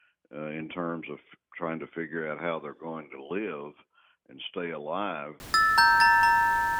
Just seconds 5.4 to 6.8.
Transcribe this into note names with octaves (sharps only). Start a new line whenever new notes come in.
E6 A6
A#5 G6
A#5 A6
A#5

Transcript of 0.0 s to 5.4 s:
uh, in terms of trying to figure out how they're going to live and stay alive.